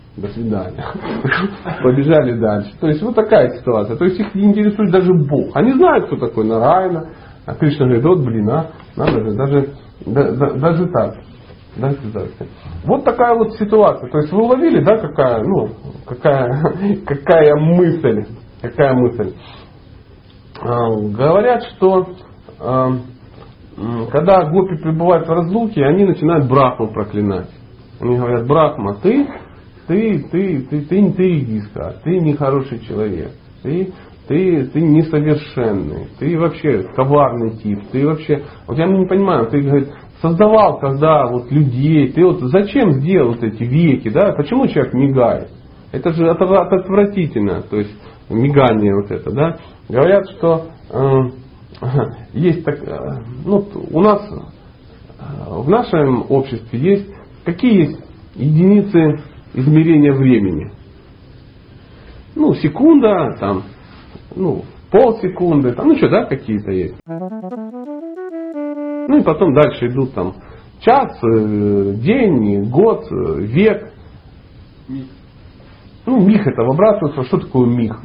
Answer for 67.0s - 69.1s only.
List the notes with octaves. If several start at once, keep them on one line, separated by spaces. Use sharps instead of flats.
E3
F#3
A3
F#3
B3
A3
B3
D4
E4
F#4
E4
D4
D4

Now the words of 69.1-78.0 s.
Ну и потом дальше идут там час, э, день, год, э, век. Ну, миг это выбрасывается, что такое миг?